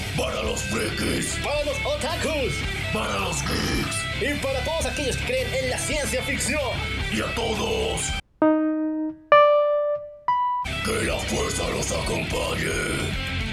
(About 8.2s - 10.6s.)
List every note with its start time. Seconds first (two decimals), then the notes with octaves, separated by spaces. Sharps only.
8.42 D#4
9.32 D5
10.28 B5